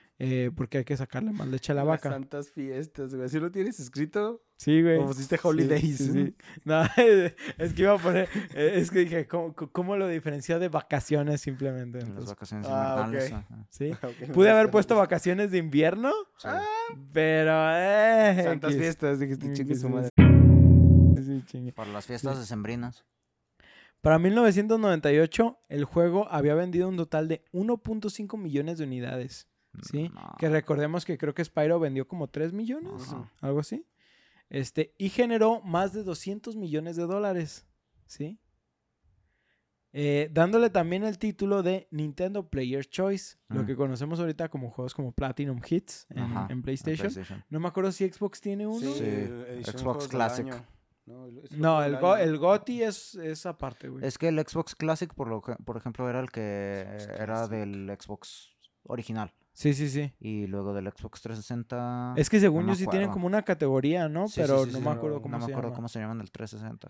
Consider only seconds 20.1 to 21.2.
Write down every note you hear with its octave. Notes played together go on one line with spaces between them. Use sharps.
F2 B2 D#3 C#4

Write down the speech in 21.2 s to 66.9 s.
sí, sí, chingue. Para las fiestas decembrinas. Para 1998, el juego había vendido un total de 1.5 millones de unidades. Sí, No. que recordemos que creo que Spyro vendió como 3 millones, Ajá. algo así. Este, y generó más de 200 millones de dólares, ¿sí? Eh, dándole también el título de Nintendo Player's Choice, lo Mm. que conocemos ahorita como juegos como Platinum Hits en, PlayStation. PlayStation. No me acuerdo si Xbox tiene uno. Sí, el- edición Xbox Classic. No, el, No, el, Go- el GOTY es, es aparte, güey. Es que el Xbox Classic, por, lo que- por ejemplo, era el que Xbox era Classic. del Xbox original. Sí, sí, sí. Y luego del Xbox 360. Es que según no yo me sí tienen acuerdo. como una categoría, ¿no? Sí, Pero sí, no sí, me acuerdo cómo no me se acuerdo llama. cómo se llaman del 360.